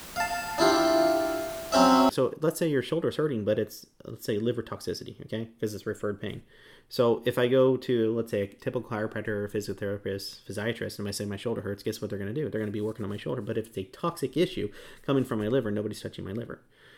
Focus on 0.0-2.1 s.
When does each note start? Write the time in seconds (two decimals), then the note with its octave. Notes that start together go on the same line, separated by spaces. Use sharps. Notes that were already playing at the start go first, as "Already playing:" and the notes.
0.16 F5 A5
0.58 D4 E4 F4 G4
1.72 F#3 C4 C#4 E5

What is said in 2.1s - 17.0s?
So let's say your shoulder is hurting, but it's let's say liver toxicity, okay, because it's referred pain. So if I go to let's say a typical chiropractor or physiotherapist, physiatrist, and I say my shoulder hurts, guess what they're going to do? They're going to be working on my shoulder. But if it's a toxic issue coming from my liver, nobody's touching my liver.